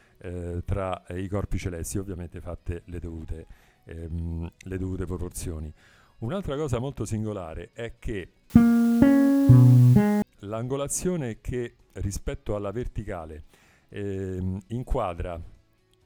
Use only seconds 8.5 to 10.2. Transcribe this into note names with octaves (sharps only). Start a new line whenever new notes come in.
A#3
C#4
B2
G#3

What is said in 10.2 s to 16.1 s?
l'angolazione che rispetto alla verticale ehm, inquadra